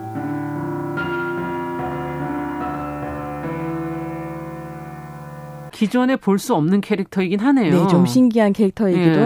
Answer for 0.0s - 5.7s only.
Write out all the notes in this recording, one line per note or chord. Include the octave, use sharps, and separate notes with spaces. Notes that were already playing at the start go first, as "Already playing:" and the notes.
Already playing: A2 G3
D3
F2
F2 F6
F2
D2
D3
D2 E6
D2
E3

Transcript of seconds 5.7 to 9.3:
기존에 볼 수 없는 캐릭터이긴 하네요. 네, 좀 신기한 캐릭터이기도 예.